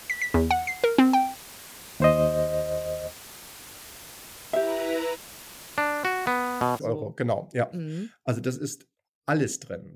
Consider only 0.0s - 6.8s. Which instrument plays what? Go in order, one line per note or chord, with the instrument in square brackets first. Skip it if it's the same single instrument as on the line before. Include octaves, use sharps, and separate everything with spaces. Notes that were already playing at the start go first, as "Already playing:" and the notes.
[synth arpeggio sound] B6
B6
E2
F#5
C7
A#4
C4
G5
[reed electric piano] D#2 C5 D#5
[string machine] E4 B4 A#5 [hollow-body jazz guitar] G4 E5
[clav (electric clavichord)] D4
F#4
B3
B2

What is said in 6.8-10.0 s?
so. Euro, genau, ja. Mhm. Also das ist alles drin.